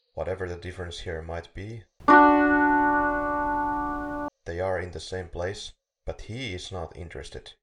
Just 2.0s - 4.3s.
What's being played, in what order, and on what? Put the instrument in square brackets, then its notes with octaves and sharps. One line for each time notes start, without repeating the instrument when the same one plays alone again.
[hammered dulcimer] D4 F#4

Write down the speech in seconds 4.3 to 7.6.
they are in the same place, but he is not interested.